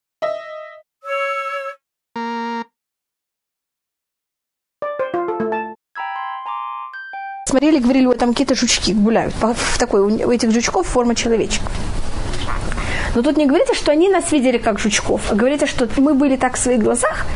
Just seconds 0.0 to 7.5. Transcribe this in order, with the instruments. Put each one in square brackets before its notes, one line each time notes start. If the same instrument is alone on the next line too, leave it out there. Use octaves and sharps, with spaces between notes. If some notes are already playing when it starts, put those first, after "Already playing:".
[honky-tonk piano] D#5 E5
[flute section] C#5 E6
[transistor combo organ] A#3
[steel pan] D5
C5
F4
A4
A3
A5
[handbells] G5 A#5 B5 E6 G#6
C6
G#5 A#5 C6 D6
G6
G5